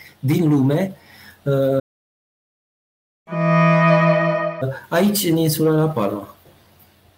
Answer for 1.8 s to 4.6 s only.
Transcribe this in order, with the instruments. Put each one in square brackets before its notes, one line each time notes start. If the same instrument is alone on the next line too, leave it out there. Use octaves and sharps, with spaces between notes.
[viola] E3 D#5